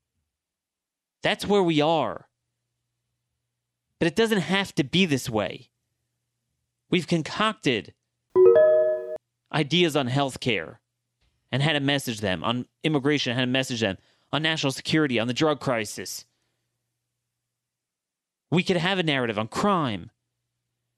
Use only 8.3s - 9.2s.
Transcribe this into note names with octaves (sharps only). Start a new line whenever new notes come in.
F#4
A#4
D#5